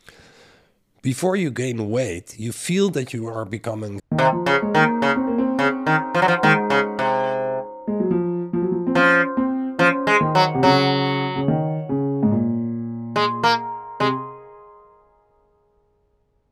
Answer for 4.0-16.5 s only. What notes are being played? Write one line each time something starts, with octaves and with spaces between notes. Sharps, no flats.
D#3
C3
F3
C#3
G#3
D#3 A#3
C#3
C4
A#3
C4
C#3
D#3
F3
F#3
F3
D#3 G#3
C#3
C3
G#3
F#3
F3
F3
F#3
F3
C4
F3 C#4
C4
F3 C#4
G#3
D#3
F#3
C3
C#3 F#3
C#3
D#3
C#3
G#2
A#2
G#3
A#3
C3 G#3